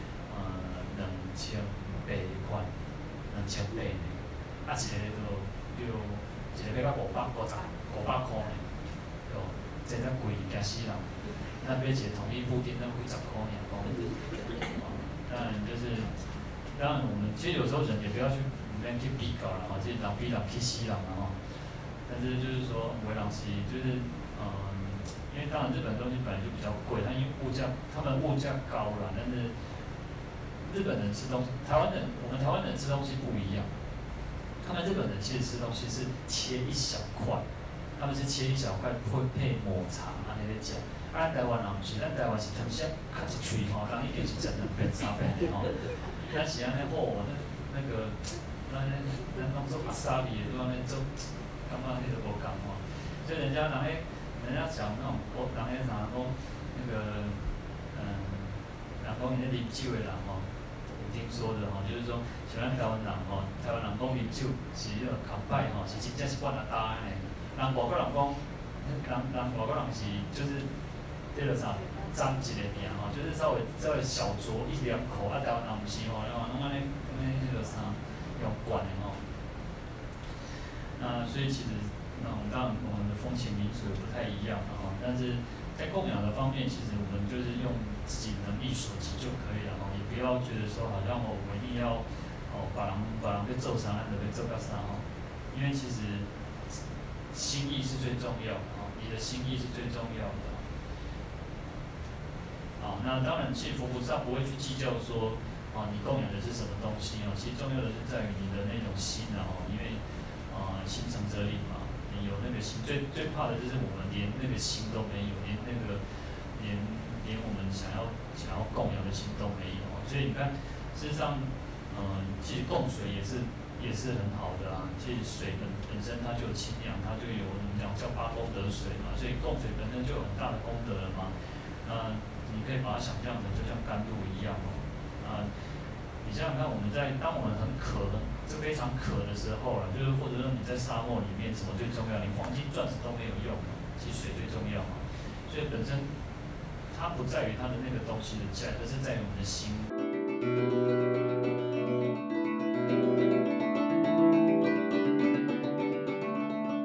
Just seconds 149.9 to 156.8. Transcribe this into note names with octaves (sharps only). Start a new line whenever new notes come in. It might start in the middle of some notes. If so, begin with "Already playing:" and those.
Already playing: A3 B3 E4 G4
D4 A4
G3
D4 A4
B2
B3 G4 B4
B2
B3 G4 B4
G3
B3 D4 A4
G3
B3 D4 A4
B2
A3 D4
B2
A3 D4
A3
E4 B4
A3
E4 B4
B2
G3 B3 E4
B2
G3 B3 E4
A3
D4 A4
A3
D4 A4
E3
A3 E4
E3
A3 E4
G3
D4 G4 B4
G3
D4 G4 B4
D3
B3 D4 A4
D3
B3 D4 A4
D3
G3 D4 A4
D3
G3 D4 A4
A3
D4 A4
A3
D4 A4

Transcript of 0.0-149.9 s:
呃两千八块，两千八呢。啊，一个就，一个要到五百五十五百块呢，哟，真正贵惊死人。那买一个统一布丁，那几十块尔，哦，当然就是当然我们其实有时候人也不要去去比较了哈，这人比人去死人了哈。但是就是说，维朗西就是嗯，因为当然日本东西本来就比较贵，它因为物价，他们物价高了，但是日本人吃东西，台湾人我们台湾人吃东西不一样，他们日本人其实吃东西是切一小块，他们是切一小块会配抹茶啊那个酱。啊，台湾人不是，咱台湾是吞下卡一喙吼，人一定是整两片三片的吼。咱是安尼好，那那个，咱咱咱拢做阿萨米的，都安尼做，感觉迄个无共吼。所以人家人诶，人家讲那种，我人诶啥讲，那个，嗯，人讲伊咧啉酒的人吼，听说的吼，就是说像咱台湾人吼，台湾人讲啉酒是迄个靠摆吼，是真正是惯啊大安尼。人外国人讲，人人外国人是就是。这个啥，脏一个名吼，就是稍微稍微小酌一两口，啊，台湾人毋是吼，然后拢安尼安尼迄个啥，用惯的吼。那所以其实，那我们当然我们的风情民俗不太一样吼，但是在供养的方面，其实我们就是用自己能力所及就可以了哈，也不要觉得说好像我我一定要哦把人把人给做啥，还是被做个啥哈，因为其实心意是最重要的哈，你的心意是最重要的。啊，那当然，其实佛菩萨不会去计较说，啊，你供养的是什么东西哦。其实重要的是在于你的那种心哦，因为，啊，心诚则灵嘛。有那个心，最最怕的就是我们连那个心都没有，连那个，连连我们想要想要供养的心都没有。所以你看，事实上，嗯，其实供水也是也是很好的啊。其实水本本身它就有清凉，它就有我们讲叫八功德水嘛。所以供水本身就有很大的功德了嘛。那你可以把它想象成就像甘露一样哦，啊，你想想看，我们在当我们很渴，就非常渴的时候了，就是或者说你在沙漠里面，什么最重要？你黄金钻石都没有用，其实水最重要嘛。所以本身它不在于它的那个东西的价，而是在于我们的心